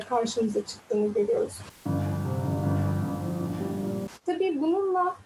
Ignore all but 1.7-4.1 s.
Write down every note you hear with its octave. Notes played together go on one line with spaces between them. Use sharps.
G1
F2
C3
G1
G1
F2
G1
F3
A#1
G3
A#2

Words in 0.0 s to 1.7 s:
karşımıza çıktığını görüyoruz.